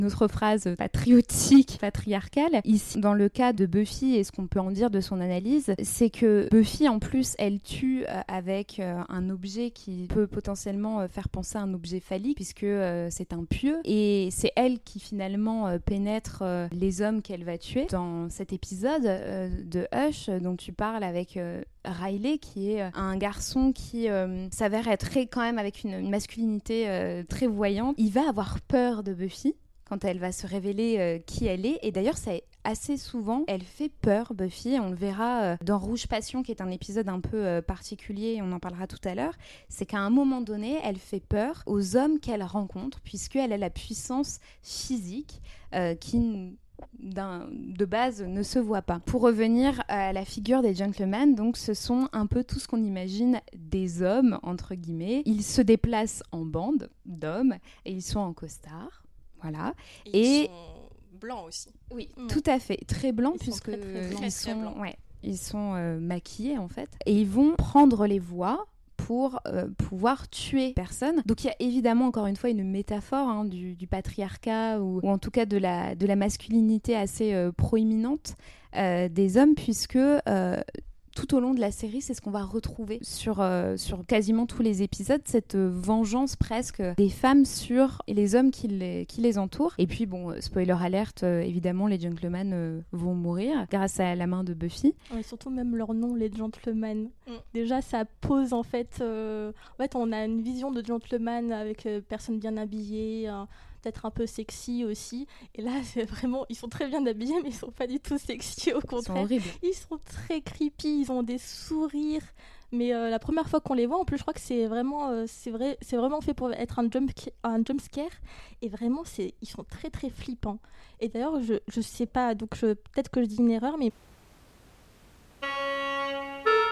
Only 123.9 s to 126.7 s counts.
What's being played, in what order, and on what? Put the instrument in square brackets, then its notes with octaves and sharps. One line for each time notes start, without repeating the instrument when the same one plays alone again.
[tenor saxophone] C#4
[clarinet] A4 [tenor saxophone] A#4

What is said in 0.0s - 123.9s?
autre phrase patriotique, patriarcale. Ici, dans le cas de Buffy et ce qu'on peut en dire de son analyse, c'est que Buffy, en plus, elle tue euh, avec euh, un objet qui peut potentiellement faire penser à un objet phallique puisque c'est un pieu et c'est elle qui finalement pénètre les hommes qu'elle va tuer. Dans cet épisode de Hush dont tu parles avec Riley, qui est euh, un garçon qui euh, s'avère être quand même avec une, masculinité euh, très voyante. Il va avoir peur de Buffy quand elle va se révéler qui elle est. Et d'ailleurs, c'est assez souvent, elle fait peur, Buffy. On le verra dans Rouge Passion, qui est un épisode un peu particulier, on en parlera tout à l'heure. C'est qu'à un moment donné, elle fait peur aux hommes qu'elle rencontre, puisqu'elle a la puissance physique qui de base ne se voit pas. Pour revenir à la figure des gentlemen, donc ce sont un peu tout ce qu'on imagine des hommes entre guillemets. Ils se déplacent en bande d'hommes et ils sont en costard, voilà. Et, ils sont blancs aussi. Oui, mm. tout à fait, très blancs puisque ils sont, ouais, ils sont euh, maquillés en fait et ils vont prendre les voix pour euh, pouvoir tuer personne. Donc il y a évidemment encore une fois une métaphore hein, du, patriarcat ou, en tout cas de la, masculinité assez euh, proéminente euh, des hommes puisque tout au long de la série, c'est ce qu'on va retrouver sur, euh, sur quasiment tous les épisodes, cette euh, vengeance presque des femmes sur les hommes qui les, qui les entourent. Et puis, bon, euh, spoiler alerte, évidemment, les gentlemen vont mourir grâce à la main de Buffy. Et surtout même leur nom, les gentlemen. Mm. Déjà, ça pose en fait... En fait, on a une vision de gentleman avec personne bien habillée, peut-être un peu sexy aussi. Et là, c'est vraiment, ils sont très bien habillés, mais ils sont pas du tout sexy, au contraire. Ils sont Ils sont très creepy, ils ont des sourires. Mais euh, la première fois qu'on les voit, en plus, je crois que c'est vraiment, euh, c'est vrai, c'est vraiment fait pour être un jump, un jump scare. Et vraiment, c'est, ils sont très très flippants. Et d'ailleurs, je, je sais pas, donc peut-être que je dis une erreur, mais il